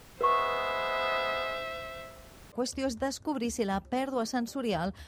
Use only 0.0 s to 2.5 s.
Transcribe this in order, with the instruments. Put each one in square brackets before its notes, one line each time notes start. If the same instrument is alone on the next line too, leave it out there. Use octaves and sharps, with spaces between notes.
[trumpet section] G#3 B3 [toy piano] B4 C#6 [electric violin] C5 E5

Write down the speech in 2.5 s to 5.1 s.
qüestió és descobrir si la pèrdua sensorial